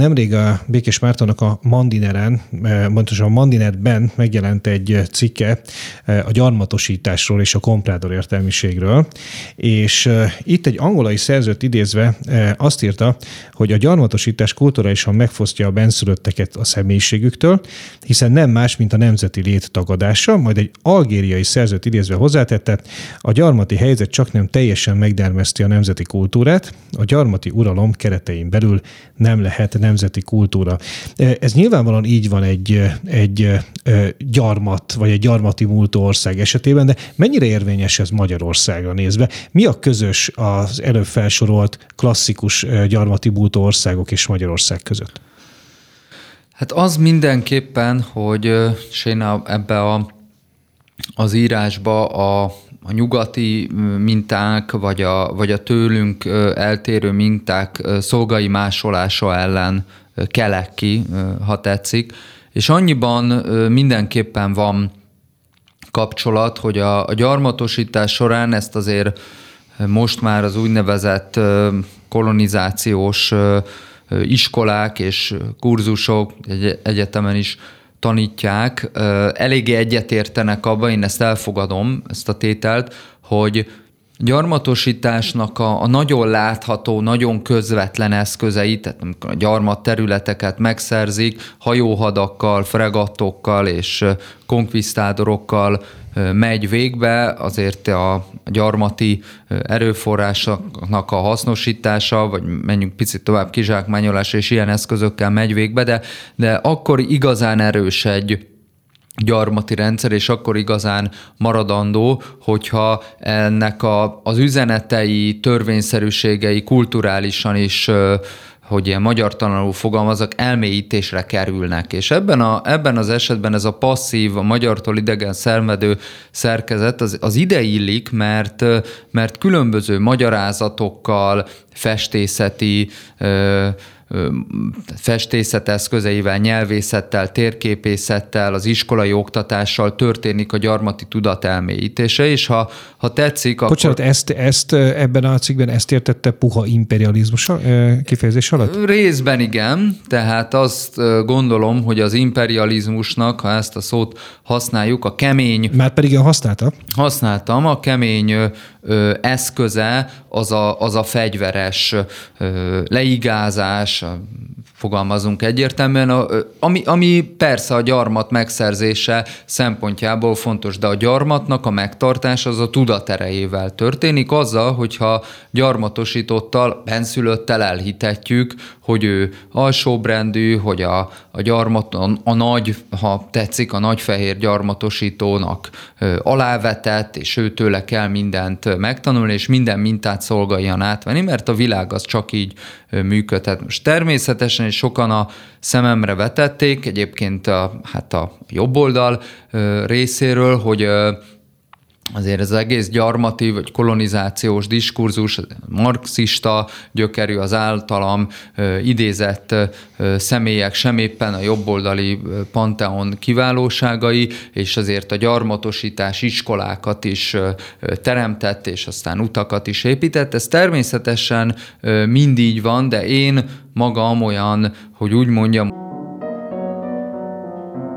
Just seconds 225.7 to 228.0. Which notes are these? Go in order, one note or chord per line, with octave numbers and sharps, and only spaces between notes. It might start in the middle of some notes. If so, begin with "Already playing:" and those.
Already playing: E3 F#3
D3
A#3 D#5
F#3 C#5
B3 D5
F#3
F3
C3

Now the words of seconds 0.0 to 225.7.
nemrég a Békés Mártonnak a Mandineren, pontosan a Mandinerben megjelent egy cikke eh, a gyarmatosításról és a komprádor értelmiségről, és itt egy angolai szerzőt idézve azt írta, hogy a gyarmatosítás kulturálisan megfosztja a benszülötteket a személyiségüktől, hiszen nem más, mint a nemzeti lét tagadása, majd egy algériai szerzőt idézve hozzátette, a gyarmati helyzet csak nem teljesen megdermeszti a nemzeti kultúrát, a gyarmati uralom keretein belül nem lehet nemzeti kultúra. Ez nyilvánvalóan így van egy, egy gyarmat, vagy egy gyarmati múltó ország esetében, de mennyire érvényes ez Magyarországra nézve? Mi a közös az előbb felsorolt klasszikus gyarmati múltó országok és Magyarország között? Hát az mindenképpen, hogy és én ebbe a, az írásba a, a nyugati minták, vagy a, vagy a tőlünk eltérő minták szolgai másolása ellen kelek ki, ha tetszik. És annyiban mindenképpen van kapcsolat, hogy a, a gyarmatosítás során ezt azért most már az úgynevezett kolonizációs iskolák és kurzusok egy egyetemen is tanítják, eléggé egyetértenek abban, én ezt elfogadom, ezt a tételt, hogy gyarmatosításnak a, a nagyon látható, nagyon közvetlen eszközeit, tehát amikor a gyarmat területeket megszerzik, hajóhadakkal, fregattokkal és konkvisztádorokkal megy végbe, azért a gyarmati erőforrásoknak a hasznosítása, vagy menjünk picit tovább kizsákmányolás és ilyen eszközökkel megy végbe, de, de akkor igazán erős egy, gyarmati rendszer, és akkor igazán maradandó, hogyha ennek a, az üzenetei, törvényszerűségei kulturálisan is hogy ilyen magyar tanuló fogalmazok, elmélyítésre kerülnek. És ebben, a, ebben az esetben ez a passzív, a magyartól idegen szermedő szerkezet az, az ide mert, mert különböző magyarázatokkal, festészeti festészet eszközeivel, nyelvészettel, térképészettel, az iskolai oktatással történik a gyarmati tudat elmélyítése, és ha, ha tetszik, akkor... Bocsánat, ezt, ezt ebben a cikkben ezt értette puha imperializmus kifejezés alatt? Részben igen, tehát azt gondolom, hogy az imperializmusnak, ha ezt a szót használjuk, a kemény... Már pedig én használta? Használtam, a kemény eszköze az a, az a fegyveres leigázás, fogalmazunk egyértelműen, ami, ami persze a gyarmat megszerzése szempontjából fontos, de a gyarmatnak a megtartás az a tudaterejével történik, azzal, hogyha gyarmatosítottal, benszülöttel elhitetjük, hogy ő alsóbrendű, hogy a, a gyarmat, a, a nagy, ha tetszik, a nagyfehér gyarmatosítónak ö, alávetett, és őtőle kell mindent megtanulni, és minden mintát szolgáljan átvenni, mert a világ az csak így működhet. Most természetesen, és sokan a szememre vetették, egyébként a, hát a jobb oldal részéről, hogy azért az egész gyarmati vagy kolonizációs diskurzus, marxista gyökerű az általam idézett személyek sem éppen a jobboldali panteon kiválóságai, és azért a gyarmatosítás iskolákat is teremtett, és aztán utakat is épített. Ez természetesen mind így van, de én magam olyan, hogy úgy mondjam,